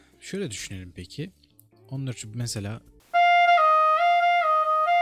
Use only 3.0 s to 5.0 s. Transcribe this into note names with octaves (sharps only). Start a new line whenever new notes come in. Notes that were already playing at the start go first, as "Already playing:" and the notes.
F5
F5
D#5
F5
F5
D#5
D#5
F5